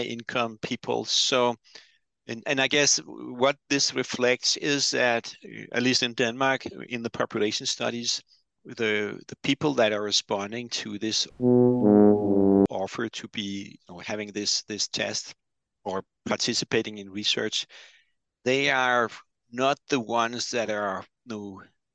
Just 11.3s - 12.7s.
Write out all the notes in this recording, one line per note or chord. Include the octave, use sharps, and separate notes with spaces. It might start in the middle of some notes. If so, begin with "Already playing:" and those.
B2
G#2
G2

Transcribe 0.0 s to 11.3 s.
income people. So and, and I guess what this reflects is that, at least in Denmark, in the population studies, the the people that are responding to this